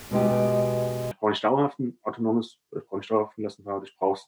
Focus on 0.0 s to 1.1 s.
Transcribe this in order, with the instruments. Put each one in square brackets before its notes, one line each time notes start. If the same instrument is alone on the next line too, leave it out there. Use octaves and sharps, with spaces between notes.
[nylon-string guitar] B2 G#3 B3 D#4 G4